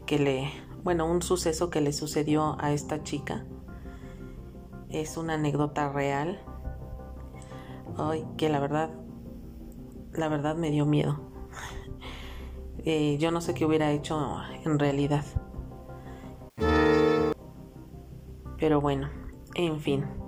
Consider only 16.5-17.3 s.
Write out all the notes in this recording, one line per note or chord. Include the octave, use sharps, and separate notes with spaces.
D#2 A4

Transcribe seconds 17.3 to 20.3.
Pero bueno, en fin,